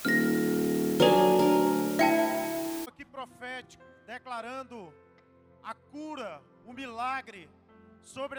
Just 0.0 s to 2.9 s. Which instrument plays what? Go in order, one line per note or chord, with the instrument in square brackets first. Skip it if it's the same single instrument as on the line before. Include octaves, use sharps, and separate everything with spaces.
[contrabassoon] D#1 [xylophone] F6 A#6
[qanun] F#3 D4 G#5 [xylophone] A4 B4
[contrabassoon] D2 [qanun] A#4
[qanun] E4 [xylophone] E5 G5 A5